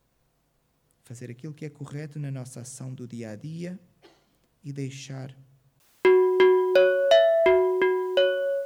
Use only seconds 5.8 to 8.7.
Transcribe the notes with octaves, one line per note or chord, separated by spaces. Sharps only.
F#4
F#4
C#5
E5
F#4
F#4
C#5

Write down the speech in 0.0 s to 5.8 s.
Fazer aquilo que é correto na nossa ação do dia a dia e deixar